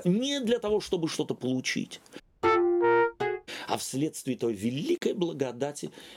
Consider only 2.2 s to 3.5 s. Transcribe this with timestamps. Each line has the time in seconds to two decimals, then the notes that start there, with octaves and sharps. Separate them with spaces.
2.43 F4 G4 A4
2.82 A#4
3.20 F#4 G#4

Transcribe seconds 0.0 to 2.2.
Не для того, чтобы что-то получить,